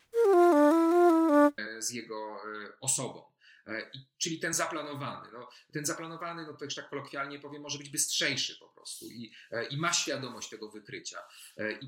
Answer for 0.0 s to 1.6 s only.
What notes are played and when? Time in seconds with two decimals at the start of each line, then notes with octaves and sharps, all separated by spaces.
0.14 A#4
0.25 G4
0.33 F4
0.52 D4
0.71 E4
0.91 F4
1.10 E4
1.29 D4